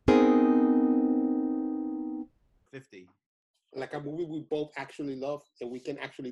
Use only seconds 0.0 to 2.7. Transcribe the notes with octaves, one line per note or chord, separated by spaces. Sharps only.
B3 C4 D#4 G#4 A#4 C5